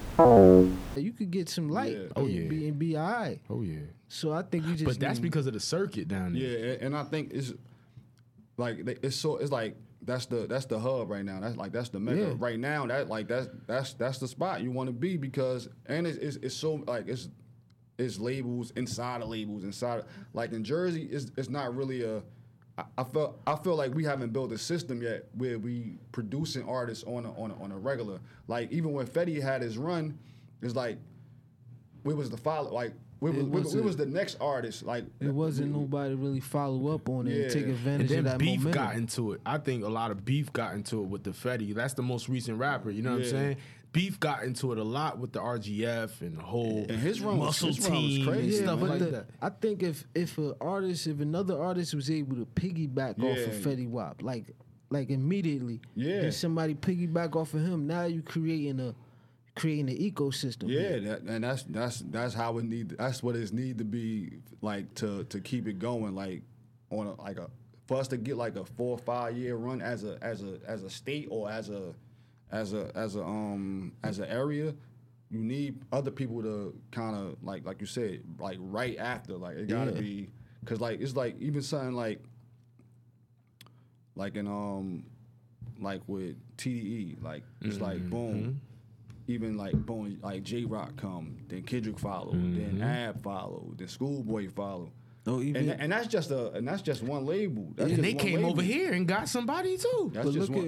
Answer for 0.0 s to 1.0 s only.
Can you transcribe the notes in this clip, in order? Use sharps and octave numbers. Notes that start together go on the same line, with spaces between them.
E3
B2
A#2
G2
F#2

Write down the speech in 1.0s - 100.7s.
you could get some light. Yeah. Oh, and yeah. be, and be all right. Oh yeah. So I think you just. But that's need- because of the circuit down there. yeah, and- and I think it's like it's so it's like that's the that's the hub right now. That's like that's the mecca Yeah. right now. That like that's that's that's the spot you want to be because and it's, it's it's so like it's it's labels inside of labels inside of, like in Jersey it's it's not really a I, I feel I feel like we haven't built a system yet where we producing artists on a, on a, on a regular like even when Fetty had his run it's like we was the follow like we was, we, we wasn't- was the next artist like It wasn't nobody really follow up on it Yeah. and take And advantage of that beef momentum. got into it. I think a lot of beef got into it with the Fetty. That's the most recent rapper. You know what I'm saying? Beef got into it a lot with the RGF and the whole And his run was- muscle his run was team and crazy, yeah, stuff but like the, that. I think if if an artist, if another artist was able to piggyback off of Yeah. Fetty Wap, like like immediately, Yeah. and somebody piggyback off of him, now you creating a creating an ecosystem. Yeah, that, and that's that's that's how it need. That's what it need to be like to to keep it going. Like on a, like a for us to get like a four or five year run as a as a as a state or as a as a as a um as an area. You need other people to kind of like like you said like right after like it gotta Yeah. be Cause like it's like even something like like in um like with TDE, like it's Mm-hmm. like boom. Even like boom, like Jay Rock come, then Kendrick follow, Mm-hmm. then Ab follow, then Schoolboy follow. Oh, even and, and that's just a and that's just one label. That's and they came label. over here and got somebody too. That's But just look one.